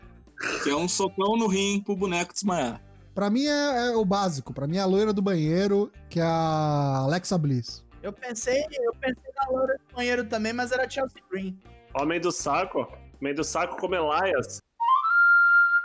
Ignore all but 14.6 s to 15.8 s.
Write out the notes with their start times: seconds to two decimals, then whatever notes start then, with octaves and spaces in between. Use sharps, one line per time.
14.80 A#5
14.88 C6
14.96 D6
15.03 E6
15.10 F6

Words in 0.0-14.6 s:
Que é um socão no rim pro boneco desmaiar. Pra mim é, é o básico. Pra mim é a loira do banheiro, que é a Alexa Bliss. Eu pensei, eu pensei na loura do banheiro também, mas era Chelsea Green. Homem do saco. Homem do saco como Elias.